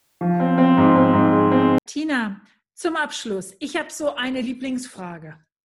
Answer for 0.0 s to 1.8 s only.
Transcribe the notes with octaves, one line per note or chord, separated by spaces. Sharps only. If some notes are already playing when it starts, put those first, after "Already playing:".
F3
C4
C4
G#2
C4
G#2
G#3
C4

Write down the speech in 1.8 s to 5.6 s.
Tina, zum Abschluss. Ich habe so eine Lieblingsfrage.